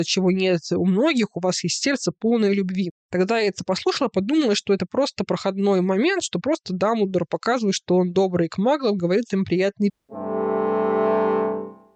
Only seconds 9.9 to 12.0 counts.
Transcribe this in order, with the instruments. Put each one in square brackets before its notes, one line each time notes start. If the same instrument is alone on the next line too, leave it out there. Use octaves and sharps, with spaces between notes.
[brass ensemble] G2 C3 E3 A3